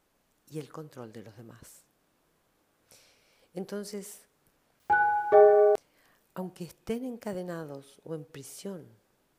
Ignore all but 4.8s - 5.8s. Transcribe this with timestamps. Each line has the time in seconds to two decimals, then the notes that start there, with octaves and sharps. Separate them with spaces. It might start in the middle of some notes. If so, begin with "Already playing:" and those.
4.90 G#5 F#6
5.32 G#4 D#5 G5